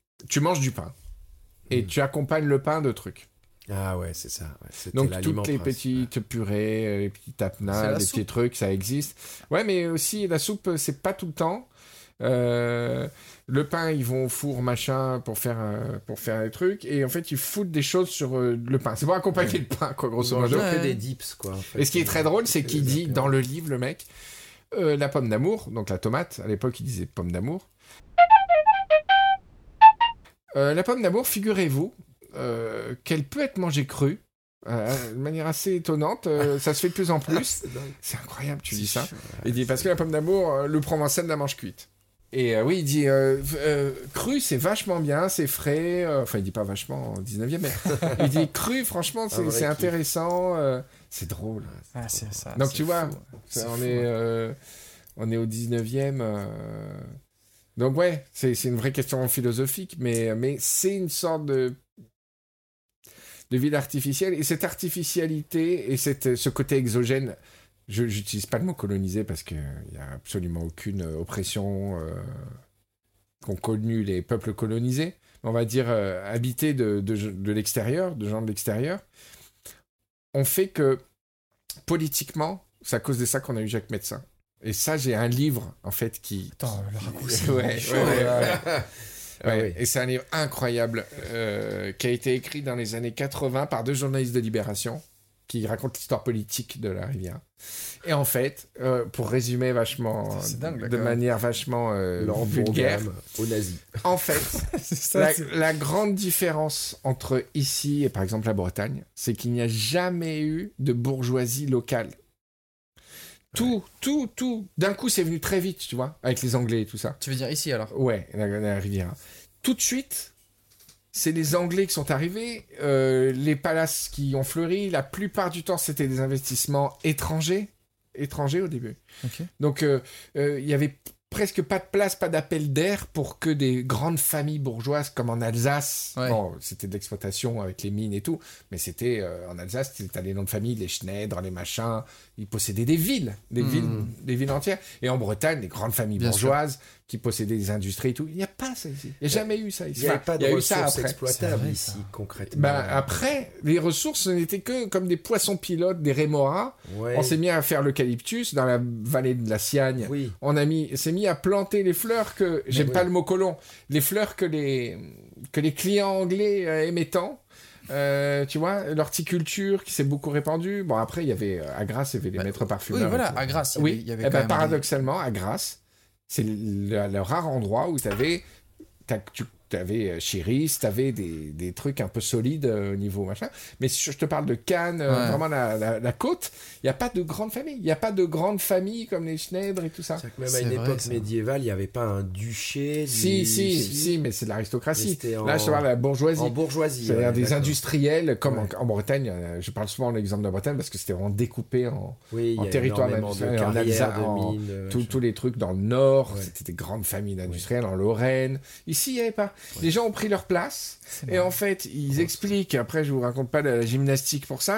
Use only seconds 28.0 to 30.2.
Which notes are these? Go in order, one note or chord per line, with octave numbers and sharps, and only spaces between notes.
F5
A5
G5
F5
D#5
A5
G5
D#5
G5
A5
A#5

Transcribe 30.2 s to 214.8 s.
Euh, la pomme d'amour, figurez-vous euh, qu'elle peut être mangée crue, euh, de manière assez étonnante. euh, ça se fait de plus en plus. C'est incroyable, tu dis ça. Il dit parce que la pomme d'amour, euh, le provençal la mange cuite. Et euh, oui, il dit euh, euh, cru, c'est vachement bien, c'est frais. euh, enfin, il dit pas vachement en 19e, mais il dit cru, franchement, c'est intéressant. euh, c'est drôle. Ah, c'est ça. Donc tu vois, fou. C'est on, fou, est, ouais. euh, on est au 19e. euh, Donc ouais, c'est c'est une vraie question philosophique, mais, mais c'est une sorte de, de ville artificielle. Et cette artificialité et cette, ce côté exogène, je n'utilise pas le mot colonisé parce qu'il n'y a absolument aucune oppression euh, qu'ont connue les peuples colonisés. On va dire euh, habités de, de, de l'extérieur, de gens de l'extérieur. On fait que politiquement, c'est à cause de ça qu'on a eu Jacques Médecin. Et ça, j'ai un livre, en fait, qui... Attends, le raccourci. Ouais, ouais, chaud, ouais, là. ouais. Ah Ouais, oui. Et c'est un livre incroyable euh, qui a été écrit dans les années 80 par deux journalistes de Libération qui racontent l'histoire politique de la rivière. Et en fait, euh, pour résumer vachement, dingue, de manière vachement euh, vulgaire, aux nazis. en fait, ça, la grande différence entre ici et par exemple la Bretagne, c'est qu'il n'y a jamais eu de bourgeoisie locale. Tout, tout, tout, d'un coup c'est venu très vite, tu vois, avec les Anglais et tout ça. Tu veux dire ici alors? Ouais, la, la Riviera. Tout de suite, c'est les Anglais qui sont arrivés, euh, les palaces qui ont fleuri. La plupart du temps, c'était des investissements étrangers, étrangers au début. Ok. Donc, euh, euh, il y avait presque pas de place, pas d'appel d'air pour que des grandes familles bourgeoises comme en Alsace. Ouais. Bon, c'était de l'exploitation avec les mines et tout, mais c'était euh, en Alsace, c'était les noms de famille, les Schneider, les machins. Ils possédaient des villes, des Hmm. villes, des villes entières. Et en Bretagne, des grandes familles Bien sûr. Qui possédaient des industries et tout. Il n'y a pas ça ici. Il n'y a jamais eu ça Il ici. n'y Enfin, pas de il y a eu ça ressources après. exploitables vrai, ici, concrètement. Ben, après, les ressources, ce n'étaient que comme des poissons pilotes, des rémoras. Ouais. On s'est mis à faire l'eucalyptus dans la vallée de la Siagne. Oui. On a mis, s'est mis à planter les fleurs que, j'aime oui. pas le mot colon, les fleurs que les, que les clients anglais euh, aimaient tant. Euh, tu vois, l'horticulture qui s'est beaucoup répandue. Bon, après, il y avait, euh, à Grasse, il y avait les Bah, maîtres parfumeurs. Oui, voilà, à Grasse, il y Oui, il y avait eh quand ben, même paradoxalement, à Grasse, c'est le, le rare endroit où t'avais, t'as- tu avais Chiris, t'avais des, des trucs un peu solides euh, au niveau machin. Mais si je te parle de Cannes, euh, Ouais. vraiment la, la, la côte, il n'y a pas de grande famille. Il n'y a pas de grande famille comme les Schneider et tout ça. C'est-à-dire que même à C'est une vrai, époque ça. médiévale, il n'y avait pas un duché. du- Si, si, si, mais c'est de l'aristocratie. en- Là, je te parle de la bourgeoisie. En bourgeoisie. C'est-à-dire ouais, des industriels, comme Ouais. en, en Bretagne, euh, je parle souvent de l'exemple de la Bretagne parce que c'était vraiment découpé en, Oui, en territoire industriel, en Alsace, tous les trucs dans le nord, Ouais. c'était des grandes familles d'industriels en Lorraine. Ici, il n'y avait pas. Les gens ont pris leur place. Et en fait, ils expliquent, après je vous raconte pas la, la gymnastique pour ça,